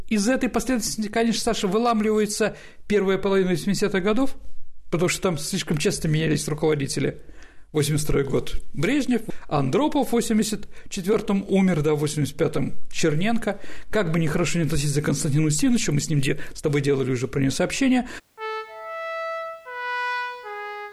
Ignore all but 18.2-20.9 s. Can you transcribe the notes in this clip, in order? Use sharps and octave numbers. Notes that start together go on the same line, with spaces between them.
A4
E5
B4
G#4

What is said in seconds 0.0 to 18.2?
из этой последовательности, конечно, Саша, выламливается первая половина 80-х годов, потому что там слишком часто менялись руководители. 82 год Брежнев, Андропов в 84-м умер, да, в 85-м Черненко. Как бы нехорошо не относиться к Константину Устиновичу, мы с ним с тобой делали уже про него сообщение,